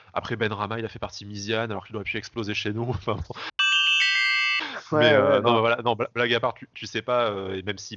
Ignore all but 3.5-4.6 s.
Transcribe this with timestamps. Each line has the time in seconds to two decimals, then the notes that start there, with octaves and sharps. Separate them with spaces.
3.59 D6 G6 E7 F#7
3.72 F7 G7
3.86 E7 F#7
4.00 B6 C#7
4.15 C7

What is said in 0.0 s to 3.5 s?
après Ben Rama, il a fait partie Misiane, alors qu'il aurait pu exploser chez nous. enfin,